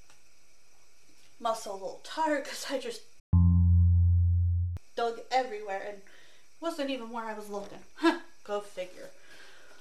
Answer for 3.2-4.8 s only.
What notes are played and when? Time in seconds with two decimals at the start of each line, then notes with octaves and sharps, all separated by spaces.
3.33 F2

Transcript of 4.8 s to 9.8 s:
dug everywhere and wasn't even where I was looking. Huh, Go figure.